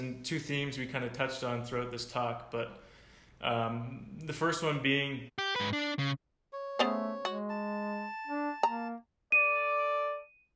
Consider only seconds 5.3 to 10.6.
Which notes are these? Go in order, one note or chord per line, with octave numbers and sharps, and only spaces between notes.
G4
G#2 B4
D4
C#3
C#5
C#3 A3 B3 C5
G#3 F#4
A5
D4
A#3 A#5
A4 D5 D#7